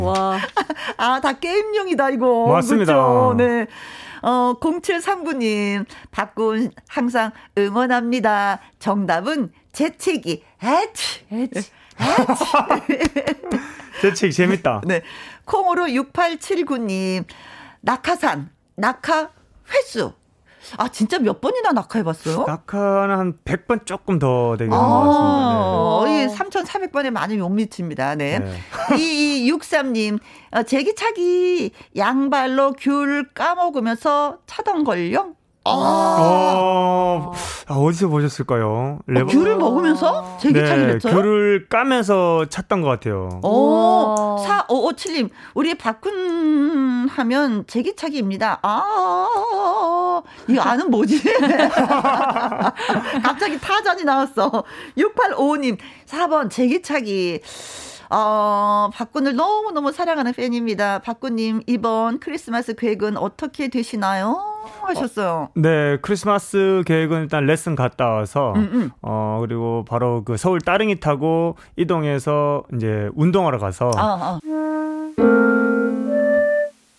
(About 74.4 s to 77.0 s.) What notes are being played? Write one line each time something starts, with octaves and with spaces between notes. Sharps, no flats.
D#4
A3 A#3 C4 A#4
D5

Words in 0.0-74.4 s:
와. 아, 다 게임용이다, 이거. 맞습니다. 그렇죠? 네. 어, 0739님, 박군 항상 응원합니다. 정답은 재채기. 에치, 에치, 재채기 재밌다. 네. 콩으로 6879님, 낙하산, 낙하 횟수. 아, 진짜 몇 번이나 낙하해봤어요? 낙하는 한 100번 조금 더 되게 아, 것 같습니다. 네. 3,400번에 많이 못 미칩니다. 네. 네. 2263님, 어, 제기차기 양발로 귤 까먹으면서 차던 걸요? 아. 어, 아, 어디서 보셨을까요? 레버... 어, 귤을 먹으면서 제기차기를 네, 했어요? 귤을 까면서 찼던 것 같아요. 오, 4557님, 우리 박군 하면 제기차기입니다. 아, 이 아는 뭐지? 갑자기 타전이 나왔어. 6855님, 4번 제기차기. 어, 박군을 너무너무 사랑하는 팬입니다. 박군님, 이번 크리스마스 계획은 어떻게 되시나요? 하셨어요. 어, 네, 크리스마스 계획은 일단 레슨 갔다 와서, 음, 음. 어, 그리고 바로 그 서울 따릉이 타고 이동해서 이제 운동하러 가서 아, 아.